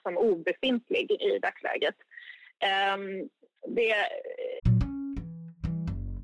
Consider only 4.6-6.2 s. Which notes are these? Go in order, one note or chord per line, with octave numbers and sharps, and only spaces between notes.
A#2 F#3
C#4
E3
E3 G3
F#1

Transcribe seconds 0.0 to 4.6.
som obefintlig i dagsläget. Um, det,